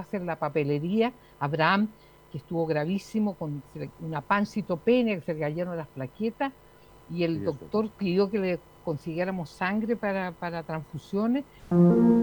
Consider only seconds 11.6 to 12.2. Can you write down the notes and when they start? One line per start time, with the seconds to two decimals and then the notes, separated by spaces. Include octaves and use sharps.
11.71 F3
11.90 A#3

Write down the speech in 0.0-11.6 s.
a hacer la papelería, Abraham, que estuvo gravísimo con una pancitopenia, que se le cayeron las plaquetas, y el doctor pidió que le consiguiéramos sangre para, para, transfusiones,